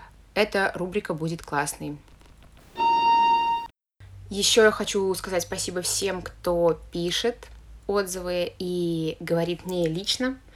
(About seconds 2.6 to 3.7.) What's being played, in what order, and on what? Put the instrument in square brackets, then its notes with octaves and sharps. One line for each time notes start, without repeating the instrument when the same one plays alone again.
[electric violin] A#5